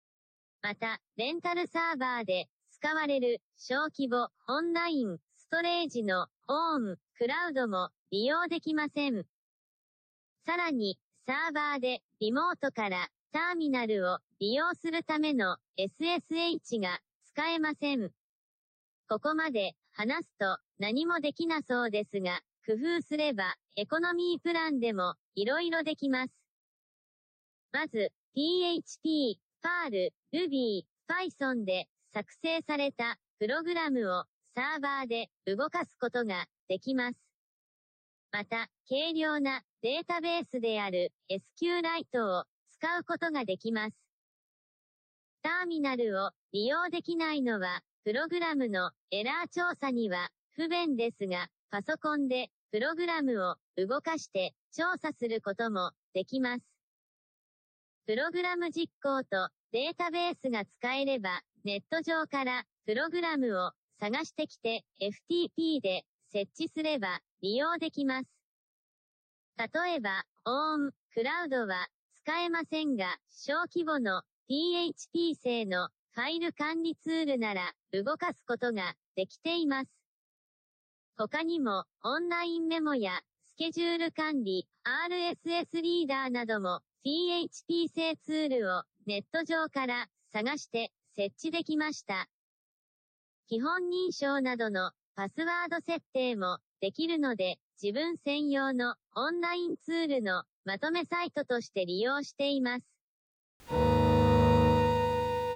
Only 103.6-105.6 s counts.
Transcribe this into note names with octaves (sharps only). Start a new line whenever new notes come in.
D#2 G#2 B4 A#5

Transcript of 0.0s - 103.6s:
また、レンタルサーバーで使われる小規模オンラインストレージのオーン、クラウドも利用できません。さらに、サーバーでリモートからターミナルを利用するための SSH が使えません。ここまで話すと何もできなそうですが、工夫すればエコノミープランでも色々できます。まず、PHP、Perl、Ruby、Python で作成されたプログラムをサーバーで動かすことができます。また、軽量なデータベースである SQLite を使うことができます。ターミナルを利用できないのは、プログラムのエラー調査には不便ですが、パソコンでプログラムを動かして調査することもできます。プログラム実行とデータベースが使えれば、ネット上からプログラムを探してきて FTP で設置すれば利用できます。例えば、ON、クラウドは使えませんが、小規模の PHP 製のファイル管理ツールなら動かすことができています。他にも、オンラインメモやスケジュール管理、RSS リーダーなども PHP 製ツールをネット上から探して設置できました。基本認証などのパスワード設定もできるので、自分専用のオンラインツールのまとめサイトとして利用しています。